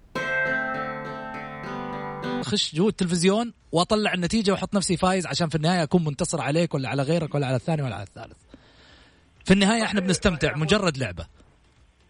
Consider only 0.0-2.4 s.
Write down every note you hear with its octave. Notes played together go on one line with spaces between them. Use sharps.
D3 C5 E5
A3 C4
D3
A3 C4
D3
G3 B3
D3
G3 B3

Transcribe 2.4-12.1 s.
أخش جوا التلفزيون وأطلع النتيجة وأحط نفسي فايز عشان في النهاية أكون منتصر عليك ولا على غيرك ولا على الثاني ولا على الثالث. في النهاية إحنا بنستمتع مجرد لعبة.